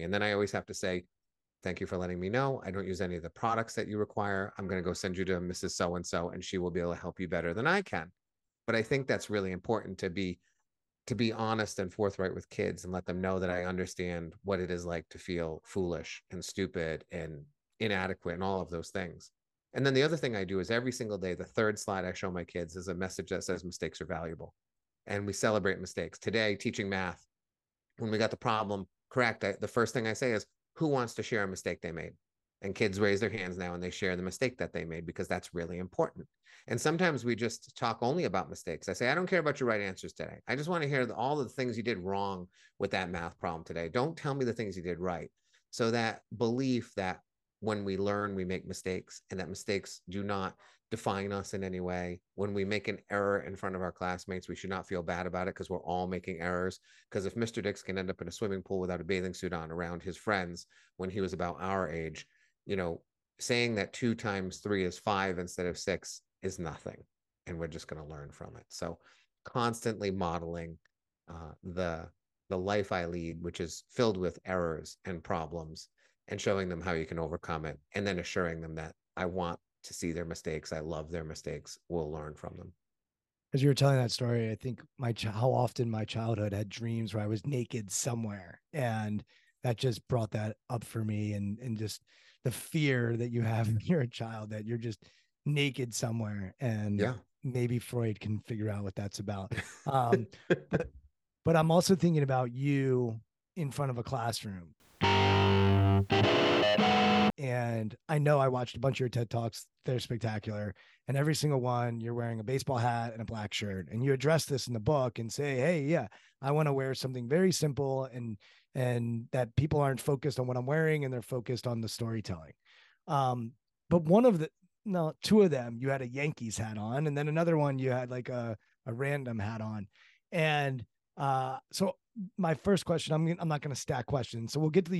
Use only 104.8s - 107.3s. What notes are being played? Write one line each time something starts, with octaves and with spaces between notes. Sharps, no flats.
G2 G4 A#5
G#2 D#4 G4
D4 F4 G#4 B4 D#5 E5
C5 D#5
G#3 A4 B4 D#5 F#5